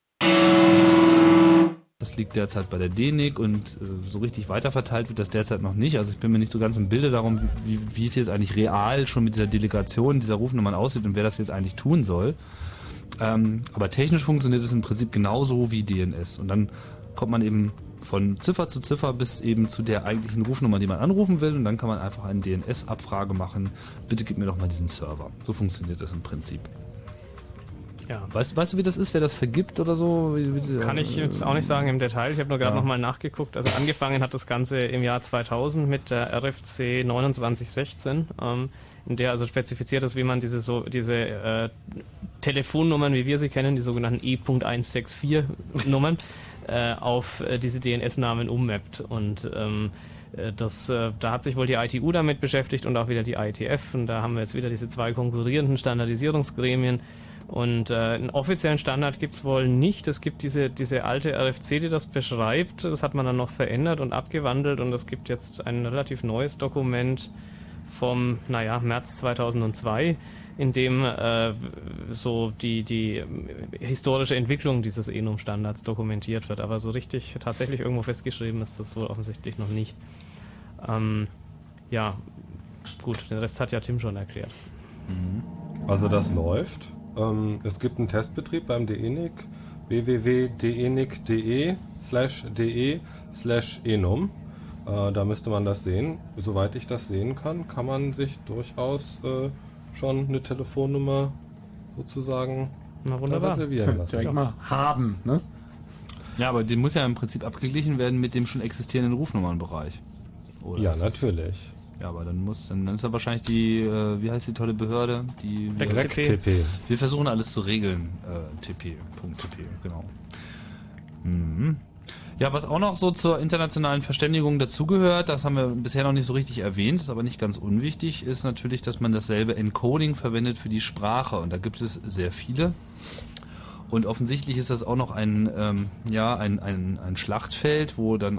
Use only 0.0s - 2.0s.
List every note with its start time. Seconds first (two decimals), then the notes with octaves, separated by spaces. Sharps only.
0.22 E3 F#3